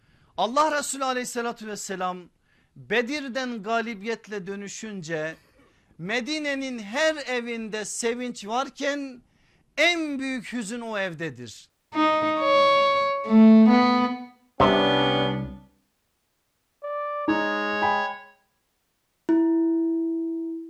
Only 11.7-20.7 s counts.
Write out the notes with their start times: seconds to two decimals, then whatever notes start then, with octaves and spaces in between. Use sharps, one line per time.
11.94 D#4
12.40 C#5
13.27 A3
13.70 B3
14.60 C2 C3 G3 B3 C#4 D4
16.83 D5
17.28 G#3 D#4 C#5
17.82 G5 G#5 B5
19.29 E4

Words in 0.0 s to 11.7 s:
Allah Resulü aleyhissalatü vesselam Bedir'den galibiyetle dönüşünce Medine'nin her evinde sevinç varken en büyük hüzün o evdedir.